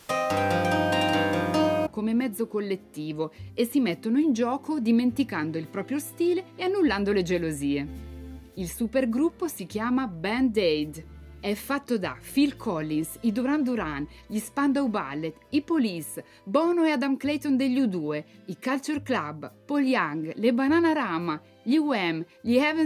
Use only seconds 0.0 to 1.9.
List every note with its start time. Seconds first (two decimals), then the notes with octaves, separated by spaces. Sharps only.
0.09 C4 D#5
0.30 G2
0.37 G5
0.50 F3
0.65 G5
0.71 D#4
0.92 C4 A#5
1.01 G5
1.08 G2 A#5
1.33 F3
1.54 D#4